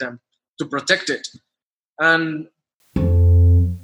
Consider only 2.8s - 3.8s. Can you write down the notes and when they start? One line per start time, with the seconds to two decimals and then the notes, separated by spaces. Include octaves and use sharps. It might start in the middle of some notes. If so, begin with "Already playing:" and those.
2.96 F2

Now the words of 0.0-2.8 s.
them to protect it. And